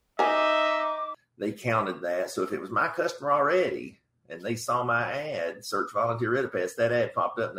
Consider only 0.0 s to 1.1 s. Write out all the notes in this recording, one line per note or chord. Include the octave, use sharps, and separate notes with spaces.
D#4 A#4 D#5 E5 G#5 D6